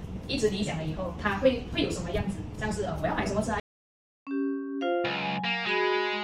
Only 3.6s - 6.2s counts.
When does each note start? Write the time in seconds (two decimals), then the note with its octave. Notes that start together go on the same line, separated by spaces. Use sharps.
4.27 C#4 G4
4.81 F4 C5 F5
5.05 C#2 F#3 G#5
5.44 A#3
5.66 G#3 F#4 G#4 B5